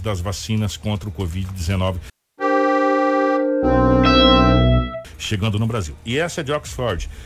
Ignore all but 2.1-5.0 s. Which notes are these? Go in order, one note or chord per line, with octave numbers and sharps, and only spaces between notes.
D4 G4 A#4 C5
B1 C4
E5